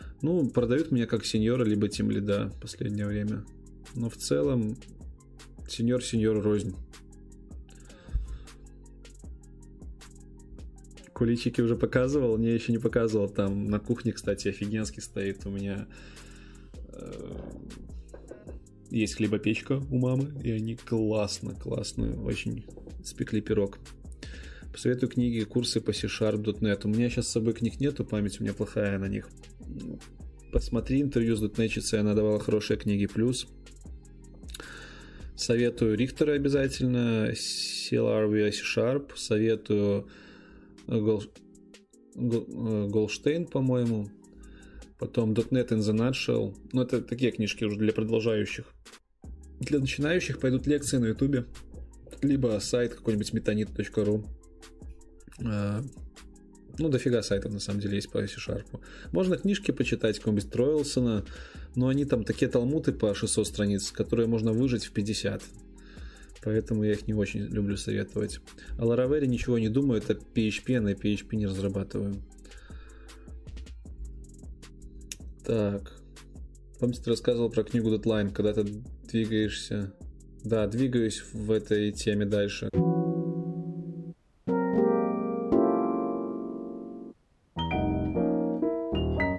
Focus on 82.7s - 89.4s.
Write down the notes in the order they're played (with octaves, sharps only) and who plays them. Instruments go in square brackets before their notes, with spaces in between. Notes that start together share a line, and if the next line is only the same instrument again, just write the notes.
[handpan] E3 F3 C#4 F#4 B4
F#3 C4 A#4
G#3 A#3 G4
A#3 C#4 E4 F4 G4 A4
[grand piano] E2 A#5 G7
F1 C2 D#4 F#5 D7
F3 A#3 C#4 D#4
E4 A#4
D#1 F7
F#2 D#5 A#5 B6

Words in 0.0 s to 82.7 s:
Ну, продают меня как сеньора, либо тем лида в последнее время. Но в целом сеньор-сеньор рознь. Куличики уже показывал, не еще не показывал. Там на кухне, кстати, офигенский стоит у меня. Э, есть хлебопечка у мамы, и они классно, классно, очень спекли пирог. Посоветую книги, курсы по C-Sharp.net. У меня сейчас с собой книг нету, память у меня плохая на них. Посмотри интервью с дотнетчицей, она давала хорошие книги. Плюс советую Рихтера обязательно, CLR C-Sharp, советую Гол... Голштейн, по-моему, потом .NET in the Nutshell. Ну, это такие книжки уже для продолжающих. Для начинающих пойдут лекции на ютубе, либо сайт какой-нибудь metanit.ru. А, ну, дофига сайтов, на самом деле, есть по C-Sharp. Можно книжки почитать какого-нибудь Троилсона, но они там такие талмуты по 600 страниц, которые можно выжить в 50. Поэтому я их не очень люблю советовать. О Laravel ничего не думаю, это PHP, я на PHP не разрабатываю. Так. Помните, ты рассказывал про книгу Deadline, когда ты двигаешься... Да, двигаюсь в этой теме дальше.